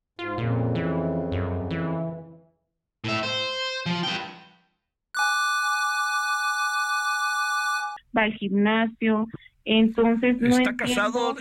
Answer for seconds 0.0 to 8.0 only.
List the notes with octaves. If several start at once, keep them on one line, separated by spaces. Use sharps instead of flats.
G#2 F4
F2 A#2 C#3
E3
F#2
E3
A2 E5
C5
F3
B4 G5
G#5 D6 F#6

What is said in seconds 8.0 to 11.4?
va al gimnasio. Entonces, no ¿Está casado?